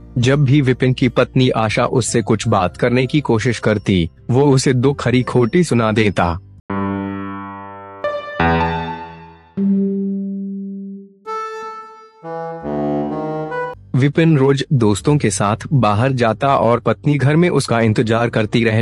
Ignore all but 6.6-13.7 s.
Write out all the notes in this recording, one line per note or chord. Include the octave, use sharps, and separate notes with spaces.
G2
D5
E2
A5
G3
A4
E3
D2
D#3
B4